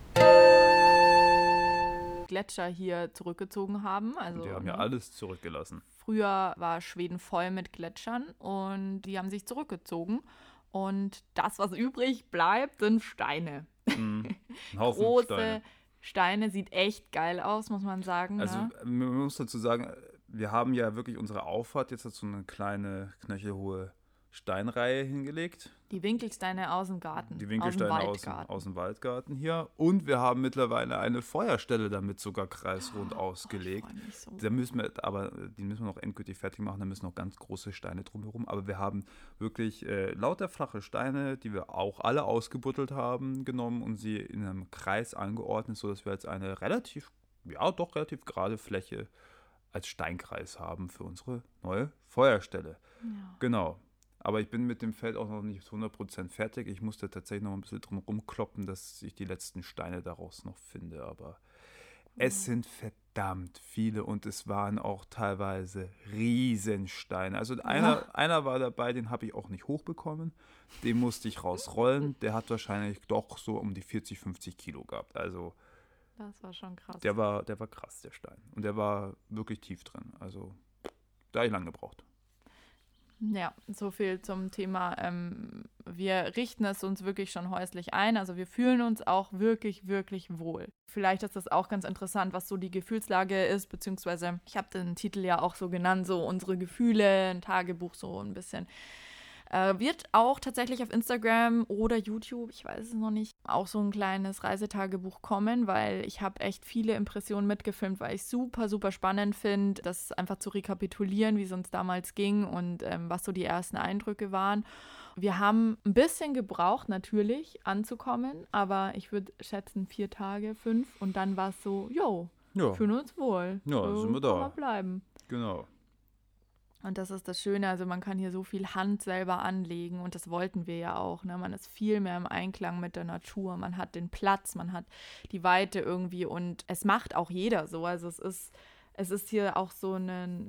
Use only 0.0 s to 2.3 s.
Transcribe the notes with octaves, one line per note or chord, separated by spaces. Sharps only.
F3 D#4 A5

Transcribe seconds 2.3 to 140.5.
Gletscher hier zurückgezogen haben. Also, die haben ja ne? alles zurückgelassen. Früher war Schweden voll mit Gletschern und die haben sich zurückgezogen. Und das, was übrig bleibt, sind Steine. Ein Haufen Große Steine. Steine. Sieht echt geil aus, muss man sagen. Also ne? man muss dazu sagen, wir haben ja wirklich unsere Auffahrt jetzt so eine kleine knöchelhohe Steinreihe hingelegt. Die Winkelsteine aus dem Garten. Die Winkelsteine aus dem aus, aus dem Waldgarten hier. Und wir haben mittlerweile eine Feuerstelle damit sogar kreisrund Oh, ausgelegt. mich so. Da müssen wir, aber die müssen wir noch endgültig fertig machen. Da müssen noch ganz große Steine drumherum. Aber wir haben wirklich äh, lauter flache Steine, die wir auch alle ausgebuddelt haben, genommen und sie in einem Kreis angeordnet, sodass wir jetzt eine relativ, ja doch relativ gerade Fläche als Steinkreis haben für unsere neue Feuerstelle. Ja. Genau. Aber ich bin mit dem Feld auch noch nicht 100% fertig. Ich musste tatsächlich noch ein bisschen drum rumkloppen, dass ich die letzten Steine daraus noch finde. Aber es sind verdammt viele und es waren auch teilweise Riesensteine. Also einer, einer war dabei, den habe ich auch nicht hochbekommen. Den musste ich rausrollen. Der hat wahrscheinlich doch so um die 40, 50 Kilo gehabt. Also Das war schon krass. der war, der war krass, der Stein. Und der war wirklich tief drin. Also da habe ich lange gebraucht. Ja, so viel zum Thema. Ähm, wir richten es uns wirklich schon häuslich ein. Also wir fühlen uns auch wirklich, wirklich wohl. Vielleicht ist das auch ganz interessant, was so die Gefühlslage ist, beziehungsweise ich habe den Titel ja auch so genannt, so unsere Gefühle, ein Tagebuch so ein bisschen. Äh, wird auch tatsächlich auf Instagram oder YouTube, ich weiß es noch nicht, auch so ein kleines Reisetagebuch kommen, weil ich habe echt viele Impressionen mitgefilmt, weil ich super, super spannend finde, das einfach zu rekapitulieren, wie es uns damals ging und ähm, was so die ersten Eindrücke waren. Wir haben ein bisschen gebraucht, natürlich, anzukommen, aber ich würde schätzen vier Tage, fünf und dann war es so, yo, Ja, fühlen uns wohl. Ja, so sind wir da. bleiben. genau. Und das ist das Schöne, also man kann hier so viel Hand selber anlegen und das wollten wir ja auch. Ne? Man ist viel mehr im Einklang mit der Natur, man hat den Platz, man hat die Weite irgendwie und es macht auch jeder so. Also es ist, es ist hier auch so ein